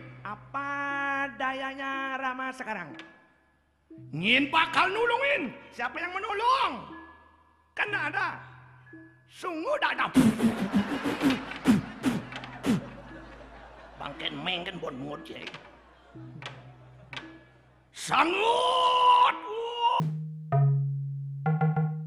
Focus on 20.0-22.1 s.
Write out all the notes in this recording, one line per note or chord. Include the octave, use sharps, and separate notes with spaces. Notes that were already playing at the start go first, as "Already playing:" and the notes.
Already playing: D#3
C#3
D#3
D#3
D#3